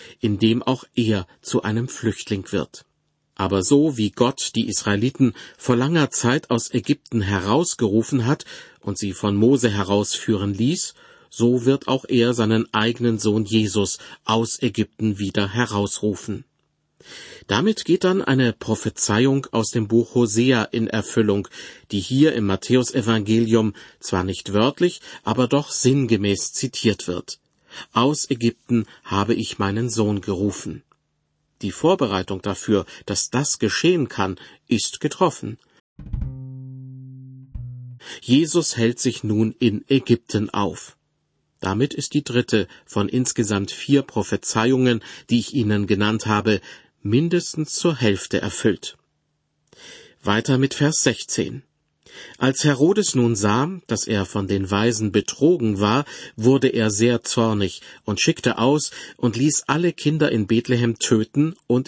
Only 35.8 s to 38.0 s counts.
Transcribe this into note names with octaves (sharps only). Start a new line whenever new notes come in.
D#3
C3
B2
C3
B2